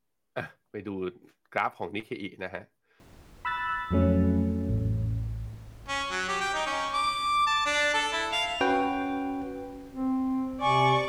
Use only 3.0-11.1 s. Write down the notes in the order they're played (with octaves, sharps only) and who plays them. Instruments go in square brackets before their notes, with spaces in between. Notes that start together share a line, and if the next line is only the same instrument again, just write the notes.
[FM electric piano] B5 E6 F#6 A6
F2 F#3 A3 C#4
A1
[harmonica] C#4
F#3
G4
G5
D#4
C#4
D6
A5
D4
A4
E4
F5
[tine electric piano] C#4 F#4 B4 G5
[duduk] C4
[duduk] C3 [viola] D5 C#6 [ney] G#5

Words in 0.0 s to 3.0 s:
ไปดูกราฟของนิเคอีนะฮะ